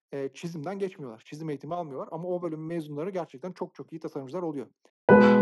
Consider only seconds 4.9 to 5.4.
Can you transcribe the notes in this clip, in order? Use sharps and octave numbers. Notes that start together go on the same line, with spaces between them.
B2 G#3 B4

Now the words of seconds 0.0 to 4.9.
çizimden geçmiyorlar. Çizim eğitimi almıyorlar ama o bölümün mezunları gerçekten çok çok iyi tasarımcılar oluyor.